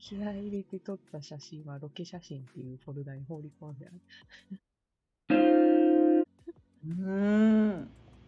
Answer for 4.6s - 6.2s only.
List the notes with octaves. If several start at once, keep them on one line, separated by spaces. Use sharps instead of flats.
C#4 D#4 F4 C5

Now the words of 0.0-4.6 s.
気合い入れて撮った写真はロケ写真っていうフォルダに放り込んである。